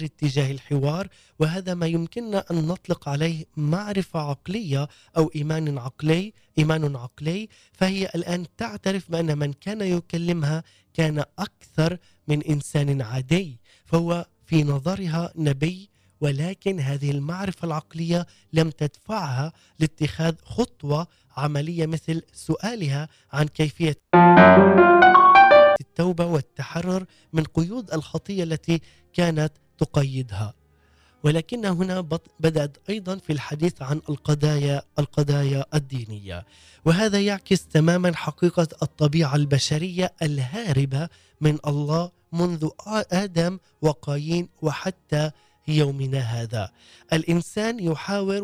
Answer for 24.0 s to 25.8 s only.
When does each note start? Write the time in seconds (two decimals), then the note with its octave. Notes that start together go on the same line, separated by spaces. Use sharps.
24.13 F3
24.37 F#2
24.57 G3
24.78 F4
25.02 F#5
25.14 C#6
25.35 G5
25.51 D5